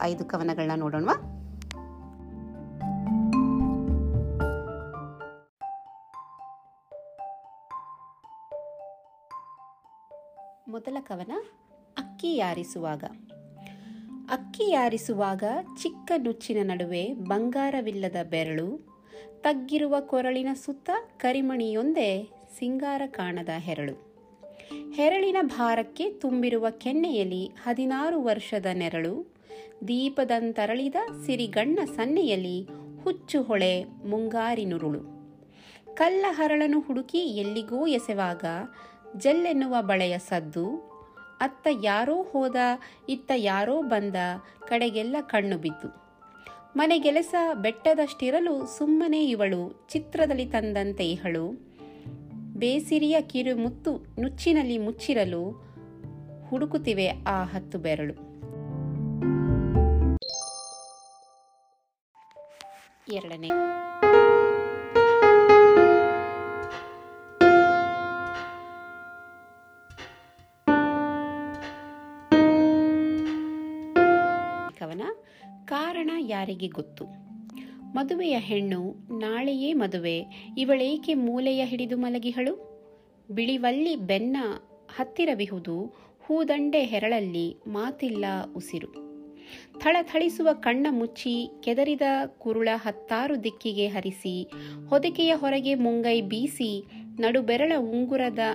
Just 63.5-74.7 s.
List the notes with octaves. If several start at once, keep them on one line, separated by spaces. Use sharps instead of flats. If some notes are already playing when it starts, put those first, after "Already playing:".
Already playing: F4
G#4
A#4
A#4
G#4
G#4
F4
F4
D4
D#4
F4